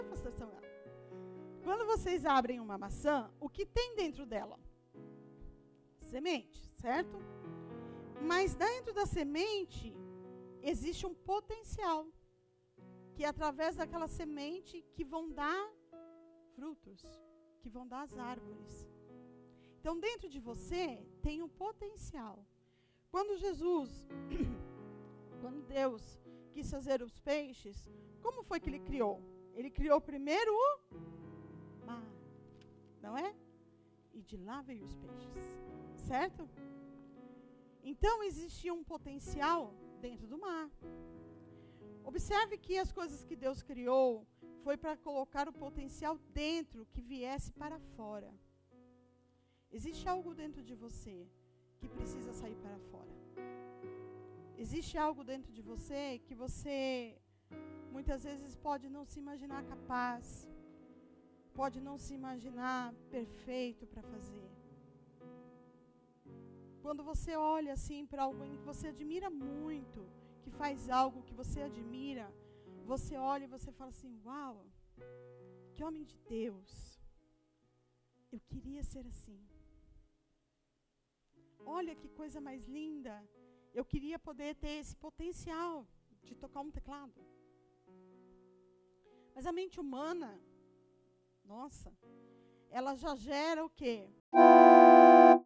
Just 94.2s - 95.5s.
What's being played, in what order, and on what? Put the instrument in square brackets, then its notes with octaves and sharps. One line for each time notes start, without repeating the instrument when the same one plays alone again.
[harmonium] B3 E4 F4 G5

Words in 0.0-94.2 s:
pastor Samuel? Quando vocês abrem uma maçã, o que tem dentro dela? Semente, certo? Mas dentro da semente existe um potencial que é através daquela semente que vão dar frutos, que vão dar as árvores. Então dentro de você tem um potencial. Quando Jesus quando Deus quis fazer os peixes, como foi que ele criou? Ele criou primeiro o mar, não é? E de lá veio os peixes, certo? Então existia um potencial dentro do mar. Observe que as coisas que Deus criou foi para colocar o potencial dentro que viesse para fora. Existe algo dentro de você que precisa sair para fora. Existe algo dentro de você que você muitas vezes pode não se imaginar capaz, pode não se imaginar perfeito para fazer. Quando você olha assim para alguém que você admira muito, que faz algo que você admira, você olha e você fala assim: Uau, que homem de Deus. Eu queria ser assim. Olha que coisa mais linda. Eu queria poder ter esse potencial de tocar um teclado. Mas a mente humana, nossa, ela já gera o quê?